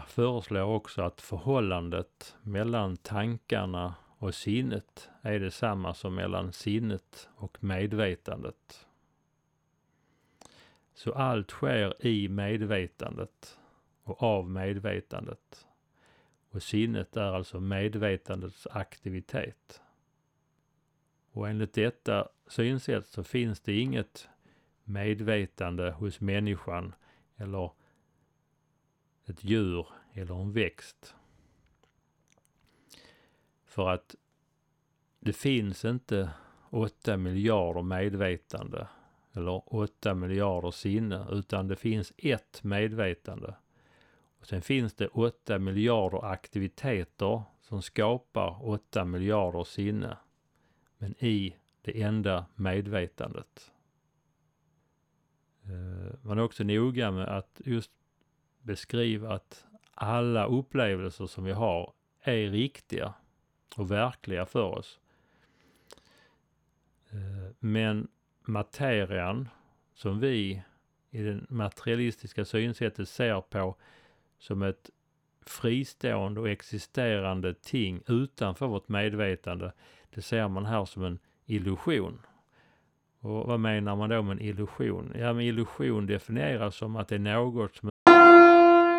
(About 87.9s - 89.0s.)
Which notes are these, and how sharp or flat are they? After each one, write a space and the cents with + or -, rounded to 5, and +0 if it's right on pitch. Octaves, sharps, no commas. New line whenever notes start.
F4 -30